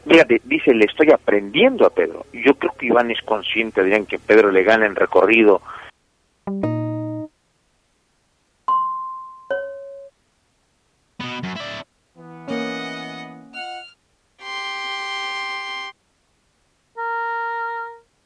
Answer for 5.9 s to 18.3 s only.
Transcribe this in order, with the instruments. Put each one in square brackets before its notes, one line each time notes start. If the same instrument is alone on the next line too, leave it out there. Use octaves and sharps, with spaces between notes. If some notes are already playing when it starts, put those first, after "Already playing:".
[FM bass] G3
[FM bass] A#2 [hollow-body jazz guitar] D#4
[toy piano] C6
C#5
[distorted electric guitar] B2 B3
F#2
E4 D5
[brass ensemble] E3 B3
[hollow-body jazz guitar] A#3 C#4 [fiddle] D#5 F#5
[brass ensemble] F4 D#5 F#5 [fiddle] F6
[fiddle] G4 C6
[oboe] A#4